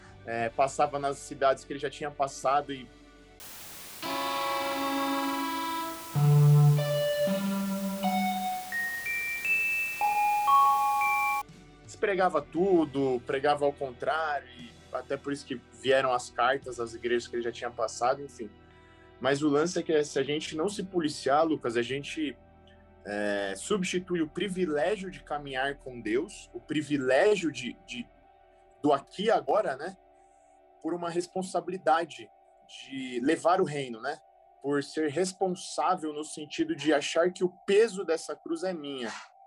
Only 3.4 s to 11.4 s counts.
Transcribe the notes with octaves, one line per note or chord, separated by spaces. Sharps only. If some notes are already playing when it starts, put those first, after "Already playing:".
C#4 E4 F4
D3
D5
G3
F#5
A#6
D7
E7
G#5
C#6
G#5
D7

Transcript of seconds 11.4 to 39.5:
despregava tudo, pregava ao contrário, e até por isso que vieram as cartas às igrejas que ele já tinha passado, enfim. Mas o lance é que se a gente não se policiar, Lucas, a gente é, substitui o privilégio de caminhar com Deus, o privilégio de, de do aqui e agora, né, por uma responsabilidade de levar o reino, né, por ser responsável no sentido de achar que o peso dessa cruz é minha.